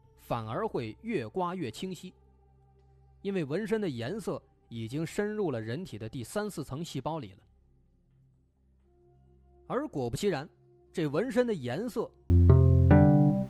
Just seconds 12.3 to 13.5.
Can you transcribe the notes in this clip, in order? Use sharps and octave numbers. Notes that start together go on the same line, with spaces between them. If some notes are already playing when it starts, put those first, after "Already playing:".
Already playing: F2
C3
D3 G3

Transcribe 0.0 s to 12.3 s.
反而会越刮越清晰。因为纹身的颜色已经深入了人体的第三四层细胞里了。而果不其然，这纹身的颜色